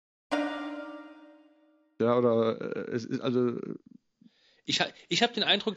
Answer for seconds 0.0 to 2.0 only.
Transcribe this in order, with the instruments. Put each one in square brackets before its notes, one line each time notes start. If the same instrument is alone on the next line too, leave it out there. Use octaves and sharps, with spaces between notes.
[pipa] D4 D#4 F5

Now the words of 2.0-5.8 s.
ja, oder äh, es ist also ich, ich habe den Eindruck,